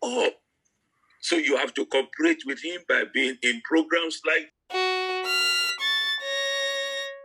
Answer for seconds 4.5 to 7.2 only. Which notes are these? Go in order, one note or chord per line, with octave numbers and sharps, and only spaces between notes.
F#4
F6 B6
C#6 A6
C#5 A#6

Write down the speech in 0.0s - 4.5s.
up. So you have to cooperate with him by being in programs like